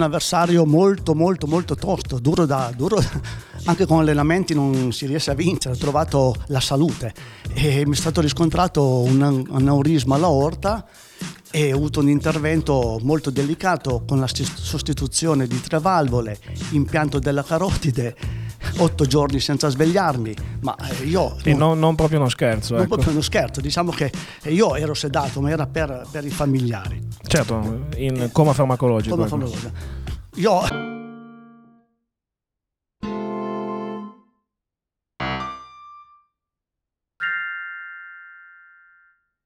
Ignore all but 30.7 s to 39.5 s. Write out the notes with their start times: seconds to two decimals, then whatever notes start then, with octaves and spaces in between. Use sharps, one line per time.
30.71 D3 A#3 F#4
33.03 C3 G#3 B3 F4 A4 C6
35.20 C2
35.40 D6
37.20 F6 G6 A6 A#6 C7 F7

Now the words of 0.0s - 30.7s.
avversario molto molto molto tosto, duro da duro, anche con allenamenti non si riesce a vincere, ho trovato la salute. E mi è stato riscontrato un an- aneurisma all'aorta e ho avuto un intervento molto delicato con la sti- sostituzione di tre valvole, impianto della carotide, otto giorni senza svegliarmi, ma eh, io Quindi non, non proprio uno scherzo. non Ecco. proprio uno scherzo, diciamo che io ero sedato, ma era per, per i familiari. Certo, in coma farmacologico. Come ecco. loro? Io